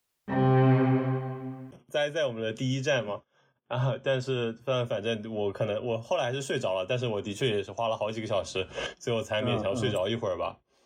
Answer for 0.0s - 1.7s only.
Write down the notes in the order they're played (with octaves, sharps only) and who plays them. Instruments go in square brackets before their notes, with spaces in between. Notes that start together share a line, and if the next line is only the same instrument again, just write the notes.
[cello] C3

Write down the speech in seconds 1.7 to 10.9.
栽在我们的第一站嘛？啊！但是反反正我可能我后来还是睡着了，但是我的确也是花了好几个小时，最后才勉强睡着一会儿吧。